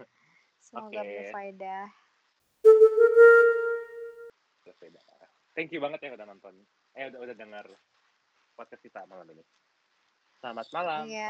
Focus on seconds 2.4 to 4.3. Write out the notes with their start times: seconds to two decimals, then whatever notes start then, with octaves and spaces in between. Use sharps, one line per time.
2.65 A4
2.81 A4
2.98 A#4
3.15 A#4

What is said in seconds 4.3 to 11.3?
Beda. thank you banget ya udah nonton eh udah udah dengar podcast kita malam ini selamat malam Iya.